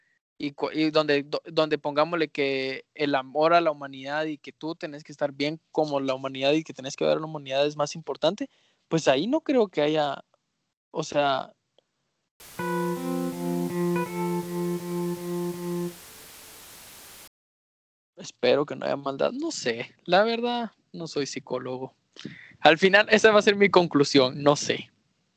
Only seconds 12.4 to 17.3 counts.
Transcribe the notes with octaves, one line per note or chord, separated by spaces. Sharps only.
F3 B4
C4
F3
F3
B4
F3 A4
F3
F3
F3
F3